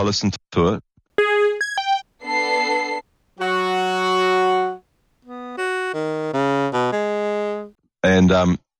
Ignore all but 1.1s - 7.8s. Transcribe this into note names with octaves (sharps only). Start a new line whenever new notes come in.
G#4
G#6
G5
B3 D4 A4 C7
F#3 F#4
B3
F#4
D#3
C#3
B2
G#3